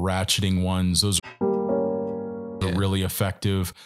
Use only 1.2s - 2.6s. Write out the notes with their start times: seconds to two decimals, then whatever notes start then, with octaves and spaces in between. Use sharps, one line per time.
1.41 G3 A#3
1.69 A#3 C#4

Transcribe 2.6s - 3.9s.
are really effective.